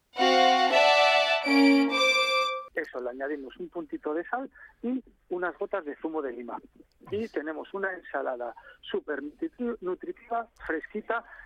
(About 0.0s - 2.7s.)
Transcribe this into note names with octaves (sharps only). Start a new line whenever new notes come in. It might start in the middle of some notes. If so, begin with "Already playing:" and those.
C4 F#4 F5 F#5
D5 E5 F#5 A5
A#3 C#4 D7
C5 D6 D7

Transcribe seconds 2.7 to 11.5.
Eso le añadimos un puntito de sal y unas gotas de zumo de lima. Y tenemos una ensalada súper nutri- nutritiva, fresquita